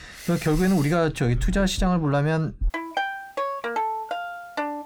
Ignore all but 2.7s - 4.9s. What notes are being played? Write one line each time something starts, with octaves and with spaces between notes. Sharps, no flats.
E4
G5
C#5
A#3
A4
F5
D4